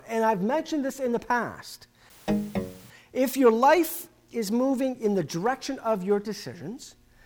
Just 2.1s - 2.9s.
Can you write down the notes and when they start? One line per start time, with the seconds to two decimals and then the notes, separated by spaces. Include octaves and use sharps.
2.28 D#3 G#3
2.55 F#2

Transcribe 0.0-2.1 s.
And I've mentioned this in the past.